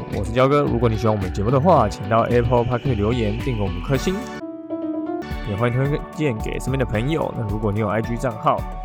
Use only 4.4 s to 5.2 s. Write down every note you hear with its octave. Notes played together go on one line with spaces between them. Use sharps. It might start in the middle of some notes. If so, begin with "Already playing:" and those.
Already playing: D#4 E4
E4
D#4
E4
F4